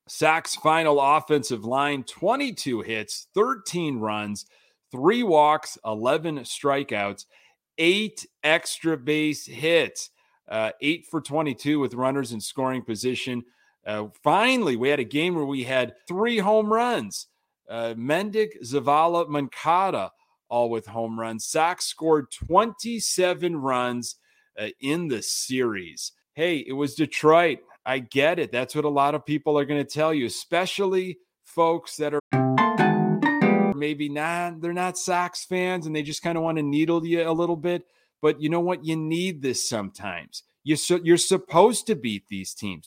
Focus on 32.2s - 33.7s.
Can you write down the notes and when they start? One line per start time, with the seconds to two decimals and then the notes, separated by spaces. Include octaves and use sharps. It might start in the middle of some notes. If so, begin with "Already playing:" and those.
32.33 C3
32.58 A3 A#3 A5 C6
32.78 E2 D#3 G#3 F#4 G#5 A5
33.22 D4 A#5
33.41 F3 G3 G#3 A#3 B3 G4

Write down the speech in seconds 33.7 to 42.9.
maybe not, they're not Sox fans and they just kind of want to needle you a little bit. But you know what? You need this sometimes. You so, you're supposed to beat these teams.